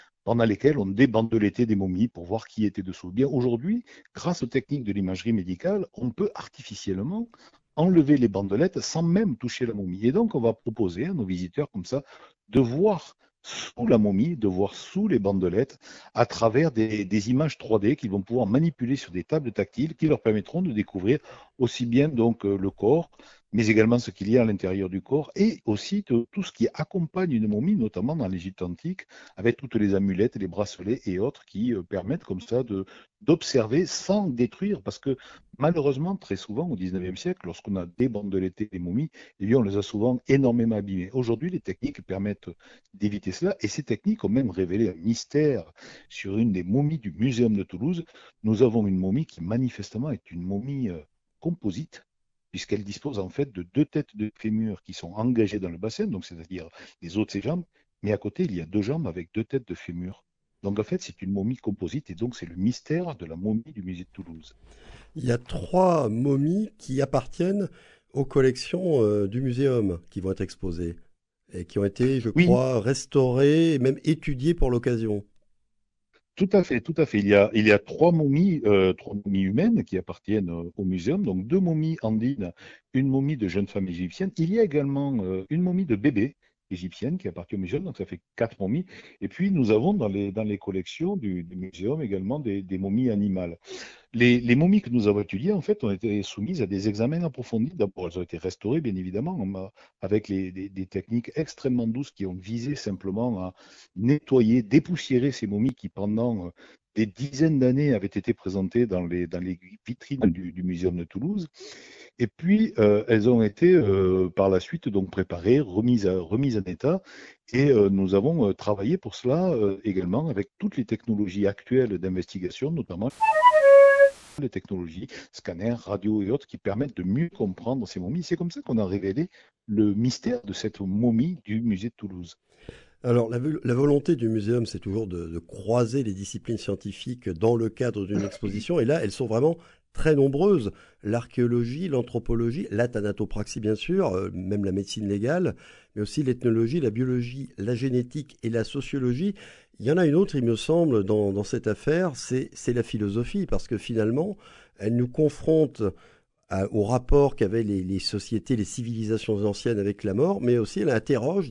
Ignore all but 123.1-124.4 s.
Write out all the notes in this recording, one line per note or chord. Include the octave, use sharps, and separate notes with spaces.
A5
D#5
B5
D#5
C#5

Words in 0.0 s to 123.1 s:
pendant lesquelles on débandelétait des momies pour voir qui était dessous. Bien aujourd'hui, grâce aux techniques de l'imagerie médicale, on peut artificiellement enlever les bandelettes sans même toucher la momie. Et donc, on va proposer à nos visiteurs comme ça de voir sous la momie, de voir sous les bandelettes à travers des, images 3D qu'ils vont pouvoir manipuler sur des tables tactiles qui leur permettront de découvrir aussi bien donc euh, le corps, mais également ce qu'il y a à l'intérieur du corps, et aussi tout ce qui accompagne une momie, notamment dans l'Égypte antique, avec toutes les amulettes, les bracelets et autres qui euh, permettent comme ça d'observer sans détruire, parce que malheureusement, très souvent au XIXe siècle, lorsqu'on a débandeletté les momies, eh bien, on les a souvent énormément abîmées. Aujourd'hui, les techniques permettent d'éviter cela, et ces techniques ont même révélé un mystère sur une des momies du Muséum de Toulouse. Nous avons une momie qui manifestement est une momie euh, composite, puisqu'elle dispose en fait de deux têtes de fémur qui sont engagées dans le bassin, donc c'est-à-dire les os de ses jambes, mais à côté il y a deux jambes avec deux têtes de fémur. Donc en fait c'est une momie composite et donc c'est le mystère de la momie du musée de Toulouse. Il y a trois momies qui appartiennent aux collections euh, du muséum qui vont être exposées et qui ont été, je crois, restaurées et même étudiées pour l'occasion. Tout à fait, tout à fait. Il y a, il y a trois momies, euh, trois momies humaines qui appartiennent euh, au muséum. Donc deux momies andines, une momie de jeune femme égyptienne. Il y a également euh, une momie de bébé égyptienne qui appartient au muséum. Donc ça fait quatre momies. Et puis nous avons dans les dans les collections du, du muséum également des, des momies animales. Les, les, momies que nous avons étudiées, en fait, ont été soumises à des examens approfondis. D'abord, elles ont été restaurées, bien évidemment, avec les, des techniques extrêmement douces qui ont visé simplement à nettoyer, dépoussiérer ces momies qui, pendant des dizaines d'années, avaient été présentées dans les, vitrines du, du Muséum de Toulouse. Et puis, euh, elles ont été euh, par la suite donc préparées, remises, à, remises en état. Et euh, nous avons travaillé pour cela également avec toutes les technologies actuelles d'investigation, notamment